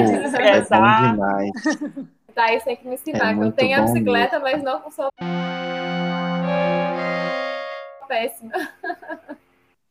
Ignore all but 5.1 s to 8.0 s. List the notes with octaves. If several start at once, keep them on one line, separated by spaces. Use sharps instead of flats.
F3 C4 F#5
C#5 D5 G#5
C#5 D#5 F5